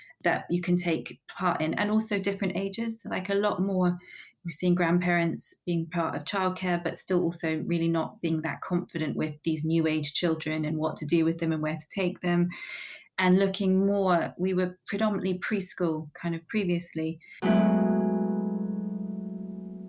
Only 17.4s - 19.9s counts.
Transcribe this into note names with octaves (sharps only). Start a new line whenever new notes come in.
F#3 G#3 A3 B3 E4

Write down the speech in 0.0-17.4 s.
that you can take part in and also different ages, like a lot more. We've seen grandparents being part of childcare, but still also really not being that confident with these new age children and what to do with them and where to take them and looking more, we were predominantly preschool kind of previously.